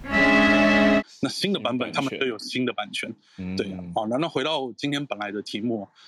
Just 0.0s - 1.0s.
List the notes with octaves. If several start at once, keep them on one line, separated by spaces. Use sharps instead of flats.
G#3 C#4 D4 G#4 E5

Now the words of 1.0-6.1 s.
那新的版本他们都有新的版权。嗯对啊，好，那那回到今天本来的题目，